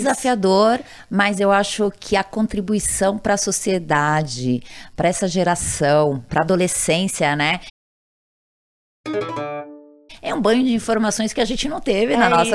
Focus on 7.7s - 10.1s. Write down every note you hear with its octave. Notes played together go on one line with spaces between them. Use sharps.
D#4
G#3
E3
E4
D3